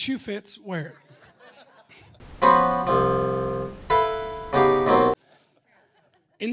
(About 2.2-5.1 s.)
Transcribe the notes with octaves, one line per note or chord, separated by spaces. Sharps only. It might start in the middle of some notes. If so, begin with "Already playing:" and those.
F3 B3 C#4 F#4 B4 C5
C2 F3
E4 A4 B4 F5
C#3 B3 D#4 G4 F5
D#2 B2 F#3 A#3 C4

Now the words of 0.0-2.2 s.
shoe fits, wear it.